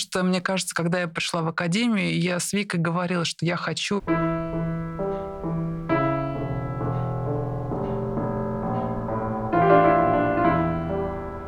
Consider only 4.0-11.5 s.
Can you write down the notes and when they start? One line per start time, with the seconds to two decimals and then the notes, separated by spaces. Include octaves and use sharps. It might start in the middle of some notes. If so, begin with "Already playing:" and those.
4.07 E3 E4
4.53 E3
4.99 G3
5.43 E3
5.89 C#3 E4
6.35 E1
6.81 E1
7.26 D3
7.71 F1
8.17 F1
8.63 A#1
9.08 A2
9.53 E3 F4
9.62 G4
9.70 D4 F4
9.84 E4
9.99 A#1
10.13 D4
10.37 F4
10.44 E2 E4
10.89 G3